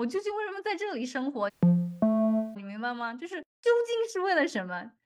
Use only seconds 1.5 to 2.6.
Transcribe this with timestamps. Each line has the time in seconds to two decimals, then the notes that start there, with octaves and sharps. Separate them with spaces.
1.63 F3
2.02 A3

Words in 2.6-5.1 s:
你明白吗？就是究竟是为了什么？